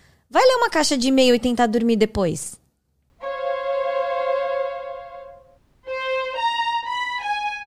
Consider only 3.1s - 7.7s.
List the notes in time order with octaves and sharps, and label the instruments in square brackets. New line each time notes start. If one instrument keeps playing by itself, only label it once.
[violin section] C5 C#5 F5
C5
A#5
B5
G#5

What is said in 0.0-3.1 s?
Vai ler uma caixa de e-mail e tentar dormir depois.